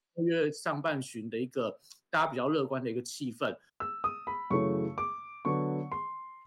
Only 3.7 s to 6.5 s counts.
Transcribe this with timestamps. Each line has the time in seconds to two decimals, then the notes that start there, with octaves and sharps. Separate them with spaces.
3.80 E6
4.04 D#6
4.27 B5
4.50 F#2 C#3 E3 A3 C#4 C#6
4.98 D6
5.45 D3 F#3 B3 C#6
5.92 C6